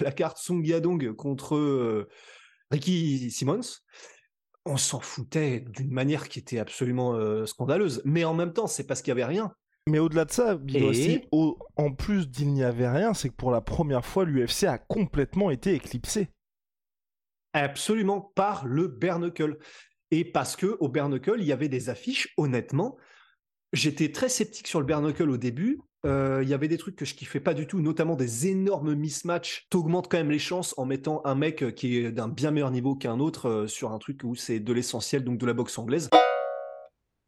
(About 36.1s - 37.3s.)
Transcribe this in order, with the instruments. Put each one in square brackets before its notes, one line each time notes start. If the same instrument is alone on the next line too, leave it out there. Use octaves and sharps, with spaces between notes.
[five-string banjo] B4 C#5 D#5 F5 F#5